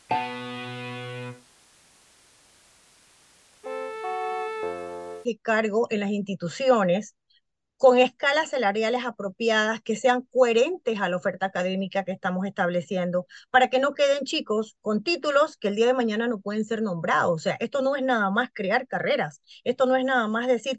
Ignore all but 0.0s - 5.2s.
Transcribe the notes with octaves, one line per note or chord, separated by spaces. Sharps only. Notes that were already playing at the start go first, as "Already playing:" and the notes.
B2 B3 F#5 A5
C4 A4
F#4
F2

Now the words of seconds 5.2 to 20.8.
de cargo en las instituciones con escalas salariales apropiadas que sean coherentes a la oferta académica que estamos estableciendo, para que no queden chicos con títulos que el día de mañana no pueden ser nombrados. O sea, esto no es nada más crear carreras, esto no es nada más decir